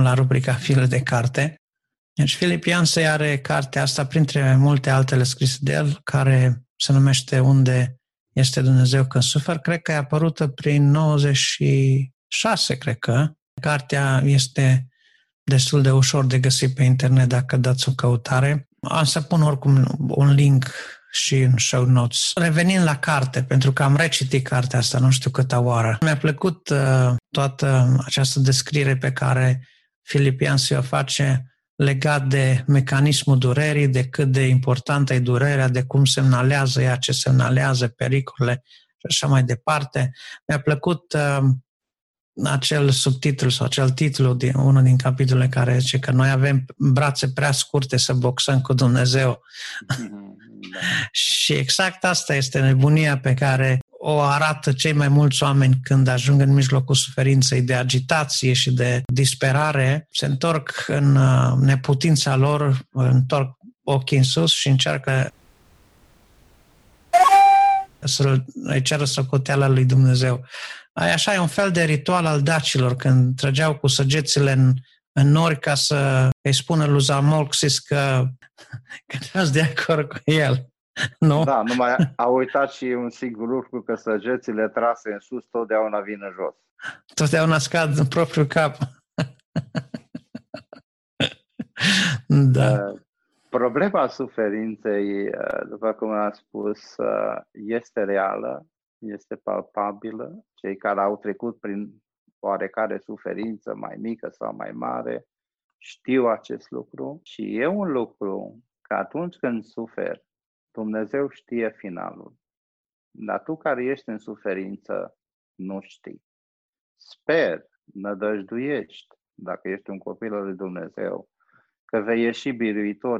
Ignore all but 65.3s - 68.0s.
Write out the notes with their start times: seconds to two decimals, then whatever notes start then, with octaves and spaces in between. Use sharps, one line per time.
67.14 F5
67.19 F#5
67.25 C#6
67.30 G5